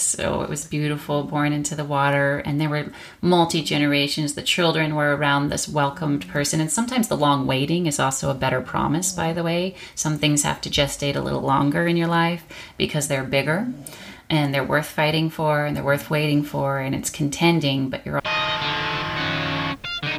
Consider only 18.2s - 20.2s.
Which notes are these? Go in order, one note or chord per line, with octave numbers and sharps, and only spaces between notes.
D#3 F3 D#5
D3
C#4 F#5
F5
D3 D#4